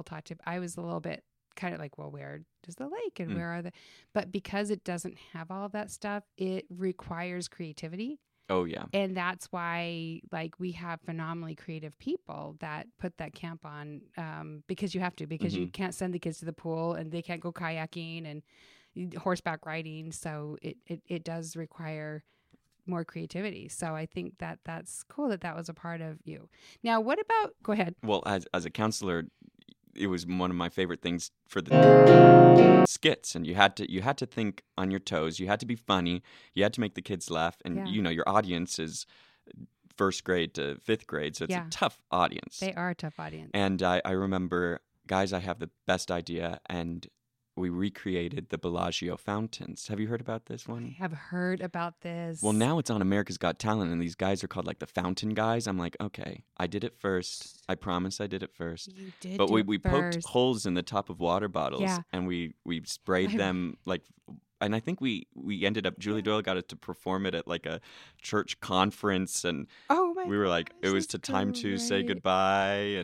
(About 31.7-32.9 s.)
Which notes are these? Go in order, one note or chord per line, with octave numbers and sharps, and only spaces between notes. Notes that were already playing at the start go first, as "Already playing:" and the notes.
Already playing: C3 D#3 A#3 C5
G#4
C3 D#3 F#3 A#3 F4
C3 F#3 A#3